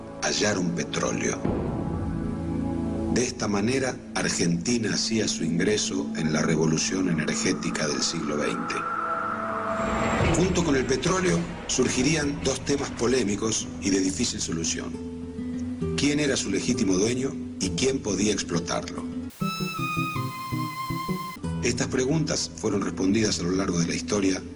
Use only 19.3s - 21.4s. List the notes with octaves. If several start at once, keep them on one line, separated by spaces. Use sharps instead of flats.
E3 G3 E6
D#3 F#3
C3 E3 D#6
C3 E3
A2 C3 C6
B2 D#3
C3 E3
D#3 F#3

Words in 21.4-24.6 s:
Estas preguntas fueron respondidas a lo largo de la historia